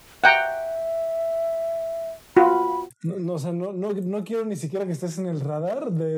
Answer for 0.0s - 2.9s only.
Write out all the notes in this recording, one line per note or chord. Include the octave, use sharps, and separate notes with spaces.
E5 F#5 G5 A#5
F4 F#4 B5